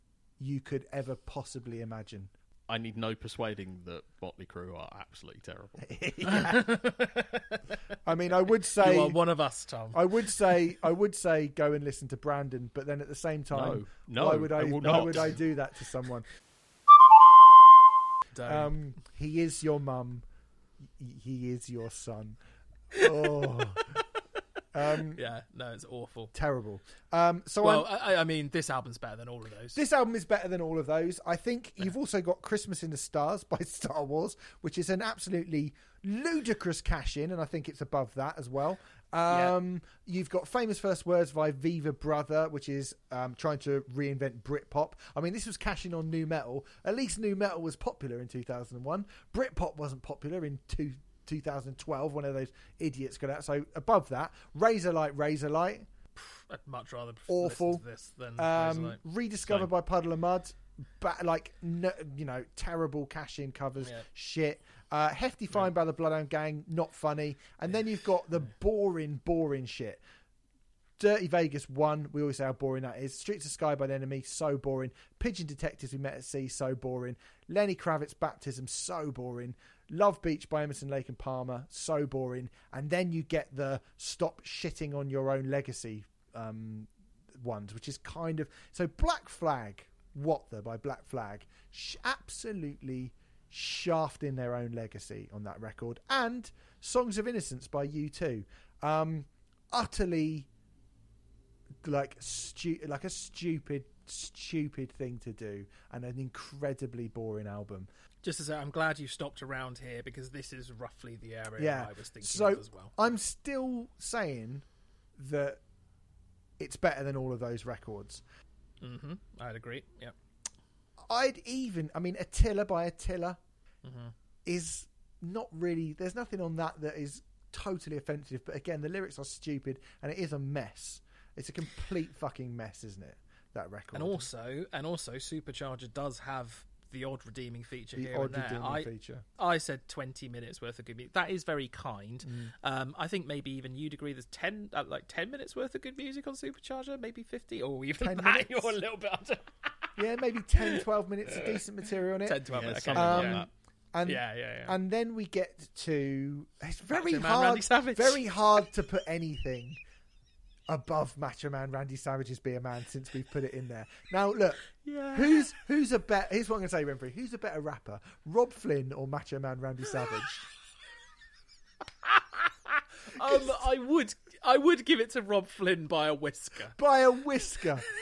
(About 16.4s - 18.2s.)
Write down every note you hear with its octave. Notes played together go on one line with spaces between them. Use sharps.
D6
C6
A5
C6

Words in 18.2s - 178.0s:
Um, he is your mum. He is your son. Oh, um, yeah, no, it's awful. terrible. Um, so Well, I, I mean, this album's better than all of those. this album is better than all of those. I think you've also got Christmas in the Stars by Star Wars, which is an absolutely ludicrous cash in, and I think it's above that as well. Um, You've got Famous First Words by Viva Brother, which is um, trying to reinvent Britpop. I mean, this was cashing on nu metal. At least nu metal was popular in 2001. Britpop wasn't popular in two, 2012. One of those idiots got out. So above that, Razorlight, Razor Light. I'd much rather Awful. this than Um, rediscovered Same. by Puddle of Mudd. But like no, you know, terrible cash in covers, Yeah. shit. Uh, Hefty Fine by the Bloodhound Gang, not funny. And then you've got the boring, boring shit. Dirty Vegas one, we always say how boring that is. Streets of Sky by the Enemy, so boring. Pigeon Detectives we met at sea, so boring. Lenny Kravitz Baptism, so boring. Love Beach by Emerson Lake and Palmer, so boring. And then you get the Stop Shitting on Your Own Legacy um, ones, which is kind of so Black Flag. What the by Black Flag? Sh- absolutely shafting their own legacy on that record, and Songs of Innocence by U two. Um, utterly like stu- like a stupid stupid thing to do and an incredibly boring album Just as I'm glad you stopped around here because this is roughly the area yeah I was thinking so of as well. i'm still saying that it's better than all of those records hmm I'd agree. Yeah. I'd even, I mean, Attila by Attila Mm-hmm. is not really. There's nothing on that that is totally offensive. But again, the lyrics are stupid, and it is a mess. It's a complete fucking mess, isn't it? That record. And also, and also, Supercharger does have the odd redeeming feature the here odd and there. redeeming I, feature. I said 20 minutes worth of good music. That is very kind. Mm. Um, I think maybe even you'd agree there's 10, uh, like 10 minutes worth of good music on Supercharger, maybe 50, or even 10 that. minutes? You're a little bit under. Yeah, maybe 10, 12 minutes of decent material on it. 10, 12 Yeah, minutes. something okay, like yeah. And, Yeah, yeah, yeah. And then we get to it's very Macho hard, Savage. very hard to put anything above Macho Man Randy Savage's "Be a Man" since we've put it in there. Now, look, Yeah. who's who's a better? Here's what I'm going to say, Remfry. Who's a better rapper, Robb Flynn or Macho Man Randy Savage? Um, I would, I would give it to Robb Flynn by a whisker. By a whisker.